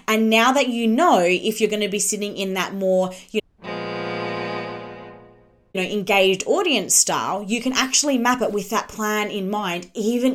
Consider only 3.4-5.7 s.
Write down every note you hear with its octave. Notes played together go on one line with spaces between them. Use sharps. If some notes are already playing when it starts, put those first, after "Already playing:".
A#2 F3 G#3 B3